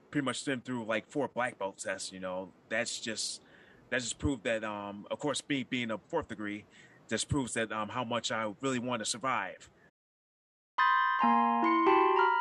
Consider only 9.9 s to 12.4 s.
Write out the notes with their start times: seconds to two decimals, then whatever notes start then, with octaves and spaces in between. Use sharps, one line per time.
10.78 B5 C6 D#6 G6 A6
11.19 A#3 G#5 A#5 C6
11.63 E4 C6 C#7
11.86 F#4 G4 G5 A5 B5 C6
12.16 A#5 B5 F6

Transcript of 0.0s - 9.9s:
pretty much been through like four black belt tests. You know, that's just that just proved that. Um, of course, being being a fourth degree, just proves that um how much I really want to survive.